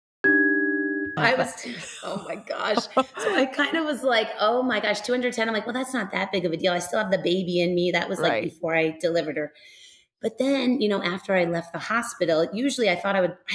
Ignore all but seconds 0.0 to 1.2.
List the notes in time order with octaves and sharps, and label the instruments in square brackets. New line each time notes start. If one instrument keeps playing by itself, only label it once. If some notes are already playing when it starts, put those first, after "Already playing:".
[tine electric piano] D4 D#4 G4 [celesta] G#6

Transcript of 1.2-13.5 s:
I know. I was. Oh my gosh. so I kind of was like, oh my gosh, 210. I'm like, well, that's not that big of a deal. I still have the baby in me. That was like right. before I delivered her. But then, you know, after I left the hospital, usually I thought I would,